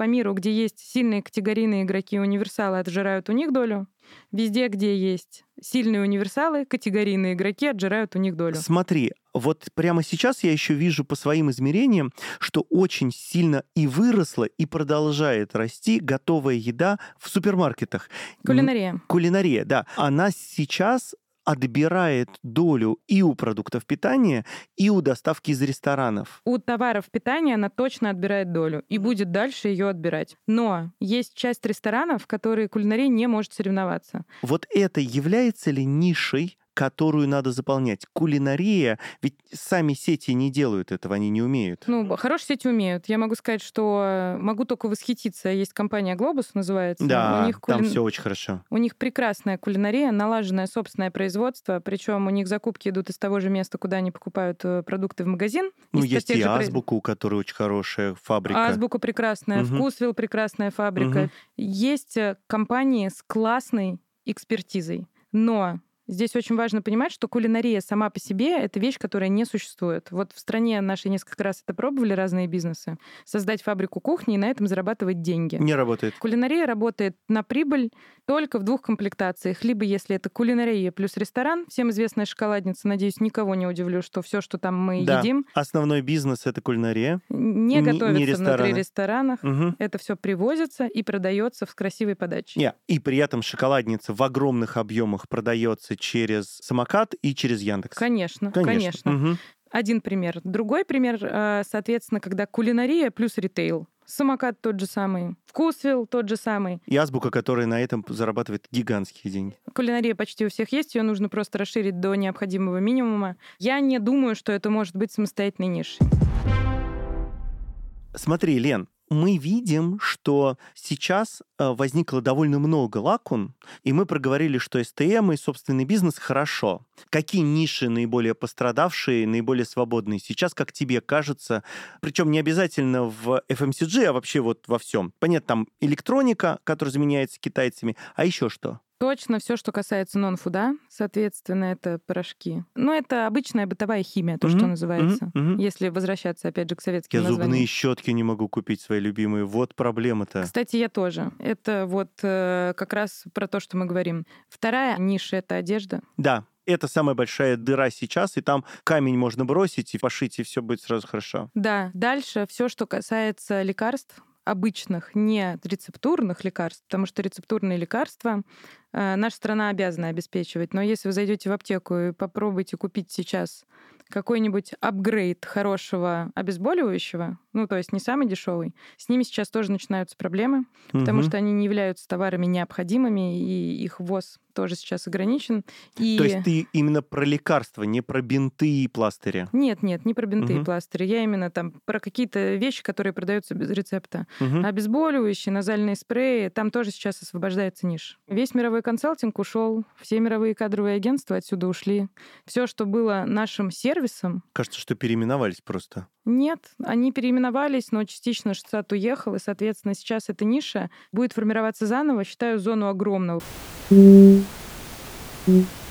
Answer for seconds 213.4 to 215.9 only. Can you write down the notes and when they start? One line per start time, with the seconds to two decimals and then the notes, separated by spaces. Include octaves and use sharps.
213.91 G3
215.47 F#3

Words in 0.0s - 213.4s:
миру, где есть сильные категорийные игроки, универсалы отжирают у них долю. Везде, где есть сильные универсалы, категорийные игроки отжирают у них долю. Смотри, вот прямо сейчас я еще вижу по своим измерениям, что очень сильно и выросла, и продолжает расти готовая еда в супермаркетах. Кулинария. Кулинария, да. Она сейчас отбирает долю и у продуктов питания, и у доставки из ресторанов. У товаров питания она точно отбирает долю и будет дальше ее отбирать. Но есть часть ресторанов, в которые кулинария не может соревноваться. Вот это является ли нишей, которую надо заполнять? Кулинария, ведь сами сети не делают этого, они не умеют. Ну, хорошие сети умеют. Я могу сказать, что могу только восхититься. Есть компания Globus, называется. Да, у них там кулин- все очень хорошо. У них прекрасная кулинария, налаженное собственное производство, причем у них закупки идут из того же места, куда они покупают э, продукты в магазин. Ну, есть и Азбука, у которой очень хорошая фабрика. Азбука прекрасная, Мгм. Вкусвилл прекрасная фабрика. Мгм. Есть э, компании с классной экспертизой. Но Здесь очень важно понимать, что кулинария сама по себе— это вещь, которая не существует. Вот в стране наши несколько раз это пробовали разные бизнесы. Создать фабрику кухни и на этом зарабатывать деньги. Не работает. Кулинария работает на прибыль только в двух комплектациях. Либо если это кулинария плюс ресторан, всем известная шоколадница, надеюсь, никого не удивлю, что все, что там мы Да. едим, Основной бизнес это кулинария. не готовится не внутри рестораны. ресторанов. Мгм. Это все привозится и продается в красивой подаче. Не, И при этом шоколадница в огромных объемах продается через самокат и через Яндекс. Конечно, конечно. Мгм. Один пример. Другой пример, э, соответственно, когда кулинария плюс ритейл. Самокат тот же самый, вкусвилл тот же самый. И азбука, которая на этом зарабатывает гигантские деньги. Кулинария почти у всех есть, ее нужно просто расширить до необходимого минимума. Я не думаю, что это может быть самостоятельной нишей. Смотри, Лен, мы видим, что сейчас э, возникло довольно много лакун, и мы проговорили, что СТМ и собственный бизнес хорошо. Какие ниши наиболее пострадавшие, наиболее свободные сейчас, как тебе кажется? Причем не обязательно в FMCG, а вообще вот во всем. Понятно, там электроника, которая заменяется китайцами, а еще что? Точно все, что касается нон-фуда, соответственно, это порошки. Ну, это обычная бытовая химия, то, что Мгм, называется. мгм. Если возвращаться, опять же, к советским Я названиям. зубные щетки не могу купить свои любимые. Вот проблема-то. Кстати, я тоже. Это вот э, как раз про то, что мы говорим. Вторая ниша— это одежда. Да, это самая большая дыра сейчас, и там камень можно бросить и пошить, и все будет сразу хорошо. Да, дальше все, что касается лекарств, обычных, не рецептурных лекарств, потому что рецептурные лекарства наша страна обязана обеспечивать. Но если вы зайдете в аптеку и попробуете купить сейчас какой-нибудь апгрейд хорошего обезболивающего, ну, то есть не самый дешевый, с ними сейчас тоже начинаются проблемы, потому Мгм. что они не являются товарами необходимыми, и их ввоз тоже сейчас ограничен. И... То есть ты именно про лекарства, не про бинты и пластыри. Нет, нет, не про бинты Мгм. и пластыри. Я именно там про какие-то вещи, которые продаются без рецепта. Мгм. Обезболивающие, назальные спреи, там тоже сейчас освобождается ниш. Весь мировой консалтинг ушел, все мировые кадровые агентства отсюда ушли. Все, что было нашим сервисом, Кажется, что переименовались просто. нет, они переименовались, но частично штат уехал, и, соответственно, сейчас эта ниша будет формироваться заново, считаю, зону огромного